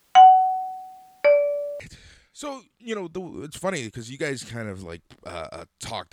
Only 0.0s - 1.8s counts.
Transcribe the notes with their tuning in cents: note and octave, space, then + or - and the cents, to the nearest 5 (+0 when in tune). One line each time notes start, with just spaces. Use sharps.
F#5 +20
D5 -25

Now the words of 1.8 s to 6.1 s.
right. So you know, the, it's funny because you guys kind of like uh, uh, talked